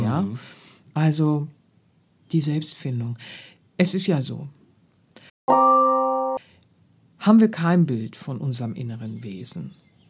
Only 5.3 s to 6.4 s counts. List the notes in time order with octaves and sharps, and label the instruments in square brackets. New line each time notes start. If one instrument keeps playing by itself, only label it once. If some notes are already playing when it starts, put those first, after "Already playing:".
[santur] C4 A#5 D6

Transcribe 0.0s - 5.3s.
Ja, also die Selbstfindung. Es ist ja so.